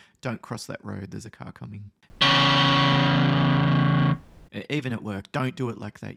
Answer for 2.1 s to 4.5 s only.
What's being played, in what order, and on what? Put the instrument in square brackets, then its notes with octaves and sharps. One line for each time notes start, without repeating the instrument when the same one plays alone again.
[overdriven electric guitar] E2 C#3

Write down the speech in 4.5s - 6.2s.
Even at work, don't do it like that.